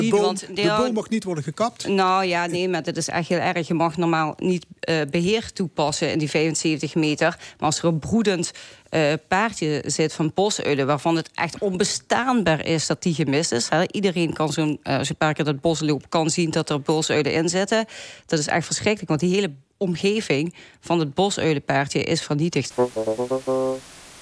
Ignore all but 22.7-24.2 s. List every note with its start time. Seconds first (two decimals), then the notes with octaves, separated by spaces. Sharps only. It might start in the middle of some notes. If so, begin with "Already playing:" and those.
22.78 B2
22.96 A2
23.07 A2
23.18 B2
23.30 C3
23.47 C3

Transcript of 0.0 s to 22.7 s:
De boom, want, de boom mag niet worden gekapt? Nou ja, nee, maar dat is echt heel erg. Je mag normaal niet uh, beheer toepassen in die 75 meter. Maar als er een broedend uh, paardje zit van bosuilen... waarvan het echt onbestaanbaar is dat die gemist is. Hè. Iedereen kan zo'n, uh, als je een paar keer dat bos loopt... kan zien dat er bosuilen in zitten. Dat is echt verschrikkelijk, want die hele omgeving van het bosuilenpaardje is vernietigd.